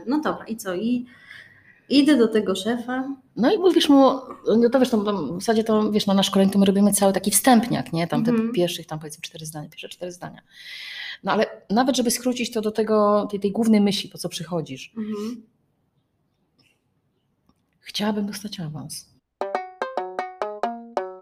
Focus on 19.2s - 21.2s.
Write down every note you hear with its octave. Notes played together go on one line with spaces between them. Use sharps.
G3
F#4
C5
F#3
F#4
G#3
A#3
F#3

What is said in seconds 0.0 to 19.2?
No dobra, i co? I idę do tego szefa. No i mówisz mu, no to wiesz, w zasadzie to wiesz, no na szkoleniu to my robimy cały taki wstępniak, nie? Tam te Mhm. pierwszych, tam powiedzmy cztery zdania, pierwsze cztery zdania. No ale nawet, żeby skrócić to do tego, tej, tej głównej myśli, po co przychodzisz. Mhm. Chciałabym dostać awans.